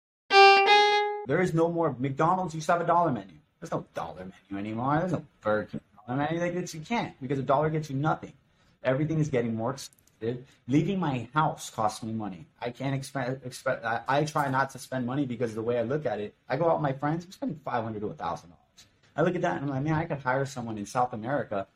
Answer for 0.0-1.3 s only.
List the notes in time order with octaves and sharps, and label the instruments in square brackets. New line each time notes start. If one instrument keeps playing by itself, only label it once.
[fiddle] G4
G#4